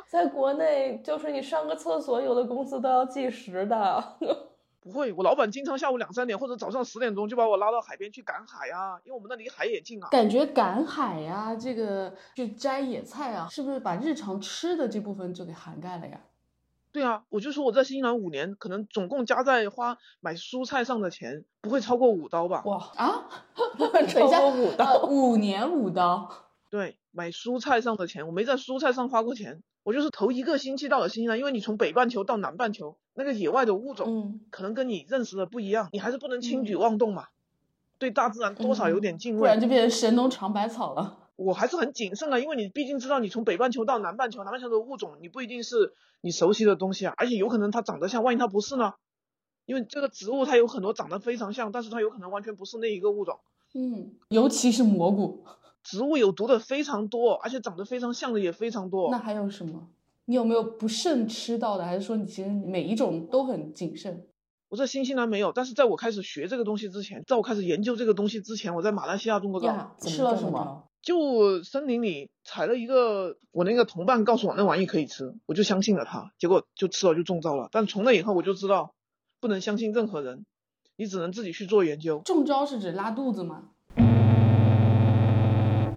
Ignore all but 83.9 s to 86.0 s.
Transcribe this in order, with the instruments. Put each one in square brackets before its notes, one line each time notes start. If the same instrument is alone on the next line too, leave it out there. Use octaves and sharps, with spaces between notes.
[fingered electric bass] G#2 B2 A#3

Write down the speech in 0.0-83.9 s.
在国内就是你上个厕所，有的公司都要计时的。不会，我老板经常下午两三点或者早上十点钟就把我拉到海边去赶海啊，因为我们那离海也近啊。感觉赶海呀、这个去摘野菜啊，是不是把日常吃的这部分就给涵盖了呀？对啊，我就说我在新西兰五年，可能总共加在花买蔬菜上的钱不会超过五刀吧？哇，啊，超过五呃刀，五年五刀，对，买蔬菜上的钱，我没在蔬菜上花过钱。我就是头一个星期到了新西兰，因为你从北半球到南半球，那个野外的物种嗯，可能跟你认识的不一样，你还是不能轻举妄动嘛。对大自然多少有点敬畏。不然就变成神农尝百草了。我还是很谨慎的，因为你毕竟知道，你从北半球到南半球，南半球的物种你不一定是你熟悉的东西啊，而且有可能它长得像，万一它不是呢？因为这个植物它有很多长得非常像，但是它有可能完全不是那一个物种。嗯，尤其是蘑菇。植物有毒的非常多，而且长得非常像的也非常多。那还有什么？你有没有不慎吃到的？还是说你其实每一种都很谨慎？我在新西兰没有，但是在我开始学这个东西之前，在我开始研究这个东西之前，我在马来西亚种过呀，吃了什么么就森林里采了一个，我那个同伴告诉我那玩意可以吃，我就相信了他，结果就吃了就中招了。但从那以后我就知道，不能相信任何人，你只能自己去做研究。中招是指拉肚子吗？